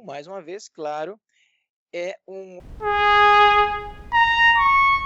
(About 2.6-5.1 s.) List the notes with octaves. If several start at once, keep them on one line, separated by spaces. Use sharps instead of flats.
G#4
A#5
C#6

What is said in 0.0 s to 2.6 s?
mais uma vez, claro, é um